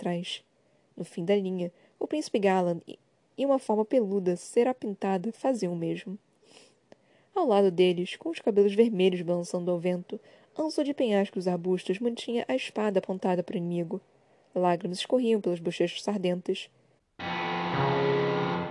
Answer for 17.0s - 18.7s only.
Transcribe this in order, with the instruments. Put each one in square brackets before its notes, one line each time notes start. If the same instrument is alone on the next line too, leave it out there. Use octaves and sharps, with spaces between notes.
[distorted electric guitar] F2 B3
[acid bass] C#3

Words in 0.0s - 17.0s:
trás. No fim da linha, o príncipe Galan e uma forma peluda, serapintada, faziam o mesmo. Ao lado deles, com os cabelos vermelhos balançando ao vento, Anso de penhascos arbustos mantinha a espada apontada para o inimigo. Lágrimas escorriam pelas bochechas sardentas.